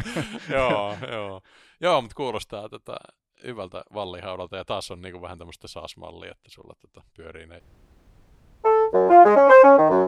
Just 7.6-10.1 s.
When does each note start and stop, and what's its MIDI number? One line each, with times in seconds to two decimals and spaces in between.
8.64 8.83 69
8.93 9.07 42
9.10 9.21 65
9.25 9.34 56
9.36 9.47 61
9.50 9.60 72
9.64 9.74 61
9.78 9.88 51
9.90 10.03 42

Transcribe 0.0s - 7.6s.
joo, joo. Joo, mutta kuulostaa tota, hyvältä vallihaudalta, ja taas on niin kuin vähän tämmöistä SaaS-mallia, että sulla tota, pyörii ne